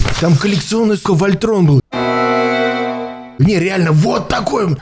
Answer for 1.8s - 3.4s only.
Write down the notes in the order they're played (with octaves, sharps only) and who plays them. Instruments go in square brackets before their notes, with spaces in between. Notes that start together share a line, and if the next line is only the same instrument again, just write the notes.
[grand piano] B2 [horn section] C4 F#4 F#5 [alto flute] A#4 [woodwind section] E5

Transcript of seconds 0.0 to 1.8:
Там коллекционный Вольтрон был.